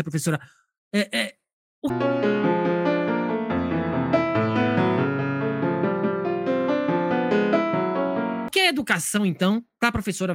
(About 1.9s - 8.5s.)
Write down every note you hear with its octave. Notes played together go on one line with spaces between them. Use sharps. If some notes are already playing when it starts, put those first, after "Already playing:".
Already playing: B2 F4
C#4
G#3
F3
F3
D4
A#3
A3
F2
E3
C3
E4
A2
B3
F#3
C#3
C#3
A3
F3
G3
G3
F4
C4
D4
F3
B3
G#3
E4
F#3
C#4
A#3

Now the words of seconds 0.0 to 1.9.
professora, é, é, o